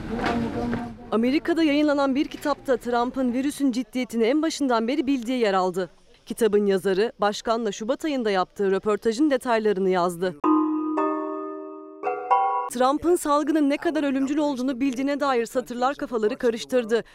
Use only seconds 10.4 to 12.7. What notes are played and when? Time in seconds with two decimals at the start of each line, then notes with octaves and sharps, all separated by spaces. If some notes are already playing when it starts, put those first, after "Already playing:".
10.44 D#4 F4 A#4 C6 D#6
10.97 G4 D#5 A#5 D#6
12.03 G#4 A#4 B4 F#5
12.30 B4 C5 G5 B5 C#6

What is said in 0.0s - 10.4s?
Amerika'da yayınlanan bir kitapta Trump'ın virüsün ciddiyetini en başından beri bildiği yer aldı. Kitabın yazarı başkanla Şubat ayında yaptığı röportajın detaylarını yazdı.